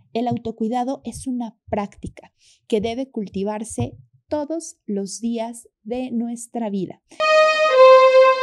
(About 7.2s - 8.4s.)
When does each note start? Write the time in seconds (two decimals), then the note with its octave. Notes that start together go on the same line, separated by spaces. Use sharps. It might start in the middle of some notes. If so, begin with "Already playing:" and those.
Already playing: D#5
7.74 C5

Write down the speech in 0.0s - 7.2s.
El autocuidado es una práctica que debe cultivarse todos los días de nuestra vida.